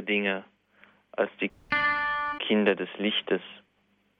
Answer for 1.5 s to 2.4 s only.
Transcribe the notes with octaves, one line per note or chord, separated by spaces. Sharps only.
D4